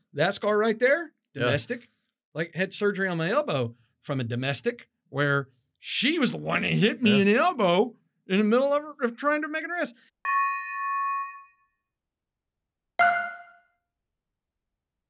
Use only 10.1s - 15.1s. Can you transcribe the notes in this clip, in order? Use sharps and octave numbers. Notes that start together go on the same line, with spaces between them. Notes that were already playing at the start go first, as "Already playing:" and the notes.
C#6 A6 A#6 D#7
F5 F6 F#6